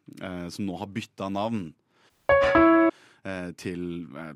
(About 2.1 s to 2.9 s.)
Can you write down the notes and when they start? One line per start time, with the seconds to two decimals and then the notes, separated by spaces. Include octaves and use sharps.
2.29 C#5
2.55 E4